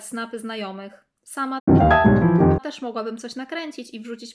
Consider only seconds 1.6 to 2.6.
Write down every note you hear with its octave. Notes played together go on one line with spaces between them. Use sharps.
G1 C3 D#3 E3 F#3
D#2 F5 G5
E5 G5 A5 D#6 G#6
B1 G#2 G3
E3 F3 E4
F2 D#3 G4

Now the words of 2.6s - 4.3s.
też mogłabym coś nakręcić i wrzucić